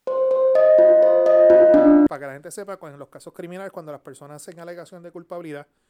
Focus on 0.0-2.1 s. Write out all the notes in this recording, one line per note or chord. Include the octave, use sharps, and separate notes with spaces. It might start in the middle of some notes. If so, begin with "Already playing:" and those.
C5
C5
D#5
F4
C5
D#5
F4
D4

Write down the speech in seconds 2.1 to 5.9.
Para que la gente sepa, en los casos criminales, cuando las personas hacen alegación de culpabilidad